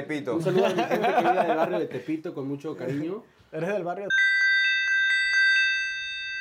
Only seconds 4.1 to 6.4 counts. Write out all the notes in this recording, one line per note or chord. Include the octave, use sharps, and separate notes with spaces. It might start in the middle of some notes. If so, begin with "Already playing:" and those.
Already playing: G6
B6
G6
E7
G6
B6
G6
E7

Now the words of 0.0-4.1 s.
Tepito. Un saludo a la gente querida del barrio de Tepito con mucho cariño. ¿Eres del barrio